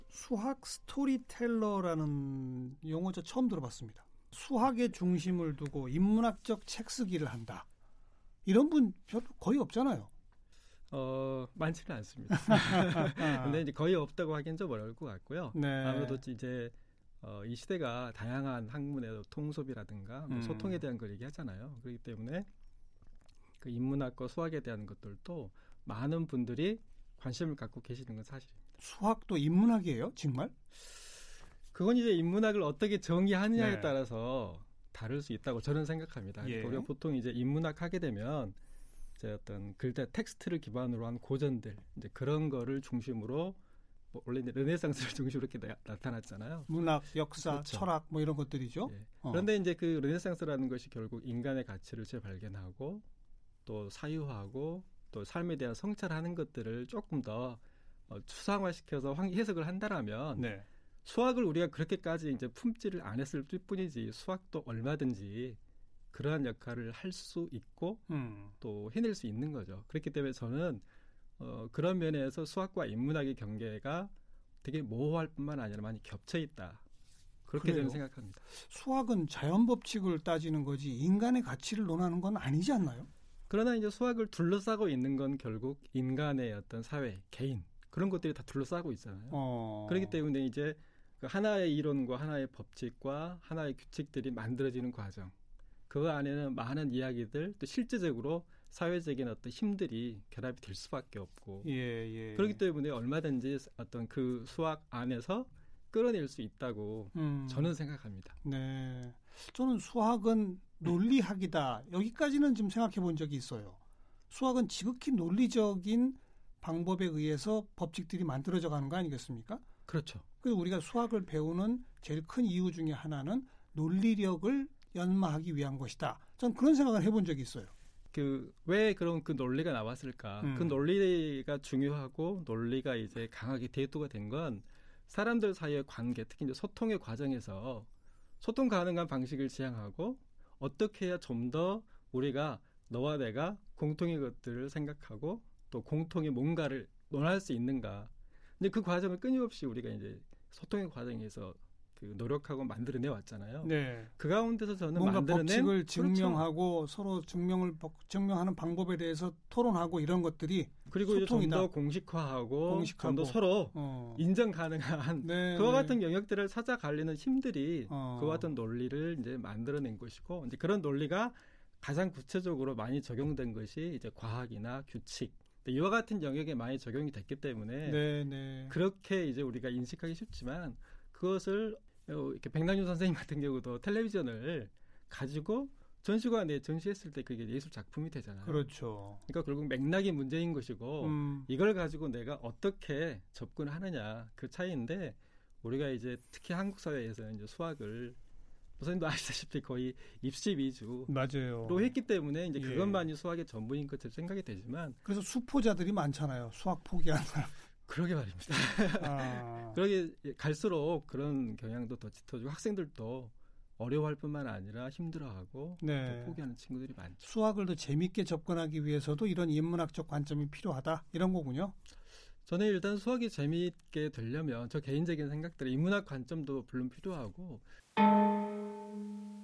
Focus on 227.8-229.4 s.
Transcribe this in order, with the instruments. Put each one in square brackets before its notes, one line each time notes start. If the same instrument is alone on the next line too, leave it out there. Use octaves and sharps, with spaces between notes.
[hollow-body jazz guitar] G#3 A4 D#5 A5